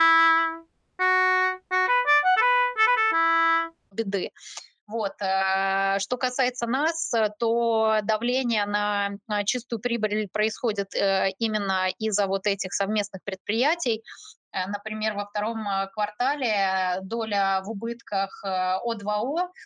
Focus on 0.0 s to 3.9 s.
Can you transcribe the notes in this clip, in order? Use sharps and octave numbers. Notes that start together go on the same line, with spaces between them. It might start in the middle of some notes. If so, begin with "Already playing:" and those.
Already playing: E4
F#4
F#4
B4
D5
F#5
A4
B4
A4
B4
A4
E4